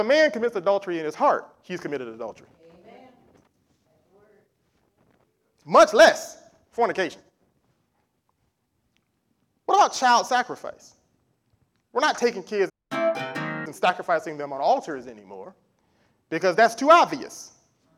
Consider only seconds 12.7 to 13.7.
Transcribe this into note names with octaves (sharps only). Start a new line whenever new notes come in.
A3 C4 E4 D5 E5
C3 C4 B4 G5
D#3 F#3 G#3 A#3 C4 D#4